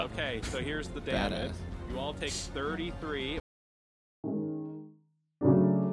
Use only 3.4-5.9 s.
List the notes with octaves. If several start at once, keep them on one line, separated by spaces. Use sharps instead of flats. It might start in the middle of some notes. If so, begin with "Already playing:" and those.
D#3 G#3 C#4
C#3 F#3 A3 D4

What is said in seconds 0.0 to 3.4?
okay, so here's the damage. Badass. You all take 33.